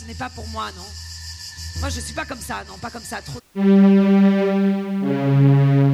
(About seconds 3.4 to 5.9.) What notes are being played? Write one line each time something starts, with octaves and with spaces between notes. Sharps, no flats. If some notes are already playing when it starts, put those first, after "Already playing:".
G3
C#3